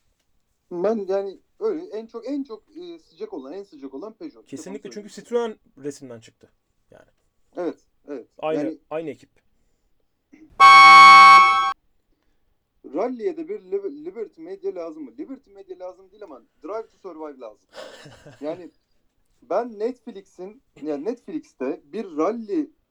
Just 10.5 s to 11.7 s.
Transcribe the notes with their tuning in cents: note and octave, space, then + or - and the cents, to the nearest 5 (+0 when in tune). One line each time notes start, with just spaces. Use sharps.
G5 +0 C#6 +0 E6 -15